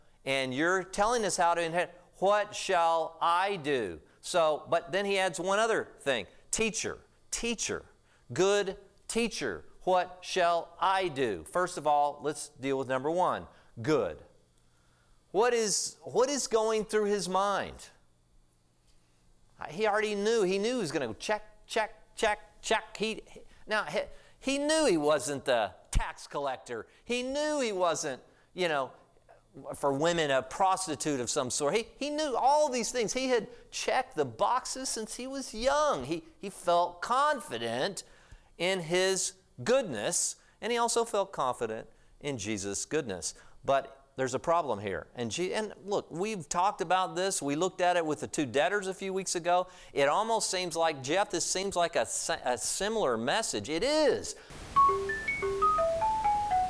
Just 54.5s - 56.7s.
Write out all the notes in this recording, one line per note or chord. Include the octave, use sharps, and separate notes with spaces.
C#6
G4
A6
C#7
G4
D#6
E5
A5
G#5
F#5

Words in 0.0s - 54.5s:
and you're telling us how to inherit, what shall I do? So, but then he adds one other thing teacher, teacher, good teacher. What shall I do? First of all, let's deal with number one good. What is, what is going through his mind? He already knew. He knew he was going to check, check, check, check. He, now, he, he knew he wasn't the tax collector. He knew he wasn't, you know, for women, a prostitute of some sort. He, he knew all these things. He had checked the boxes since he was young. He, he felt confident in his goodness, and he also felt confident in Jesus' goodness. But there's a problem here. And, G- and look, we've talked about this. We looked at it with the two debtors a few weeks ago. It almost seems like, Jeff, this seems like a, a similar message. It is.